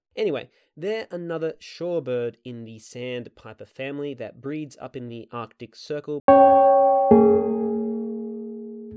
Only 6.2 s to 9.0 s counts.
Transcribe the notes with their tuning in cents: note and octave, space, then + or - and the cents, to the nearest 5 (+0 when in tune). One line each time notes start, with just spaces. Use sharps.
C#4 +0 C#5 +0 G5 +0
A#3 -35 G#4 +0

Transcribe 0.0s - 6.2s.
Anyway, they're another shorebird in the sandpiper family that breeds up in the Arctic Circle